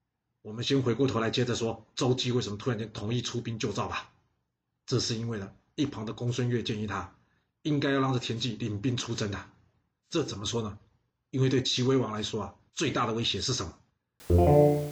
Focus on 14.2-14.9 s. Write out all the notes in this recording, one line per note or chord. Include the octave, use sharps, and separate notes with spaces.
F2
F3
D3